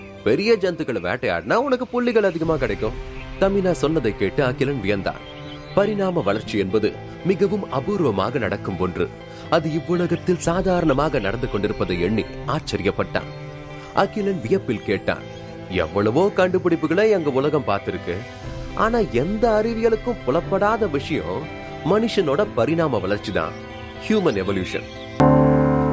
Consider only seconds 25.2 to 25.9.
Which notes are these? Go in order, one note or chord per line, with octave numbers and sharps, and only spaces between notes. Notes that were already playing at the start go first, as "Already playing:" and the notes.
Already playing: D2 D3 A3 C4